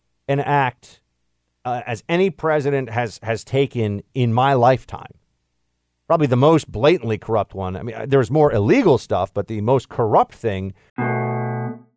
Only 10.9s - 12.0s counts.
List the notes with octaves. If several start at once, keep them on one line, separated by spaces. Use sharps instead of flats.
B2 A3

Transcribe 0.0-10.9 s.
an act uh, as any president has has taken in my lifetime. Probably the most blatantly corrupt one. I mean, uh, there's more illegal stuff, but the most corrupt thing,